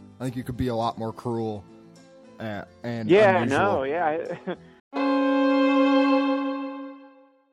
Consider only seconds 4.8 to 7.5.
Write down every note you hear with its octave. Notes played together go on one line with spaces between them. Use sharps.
C#4 C5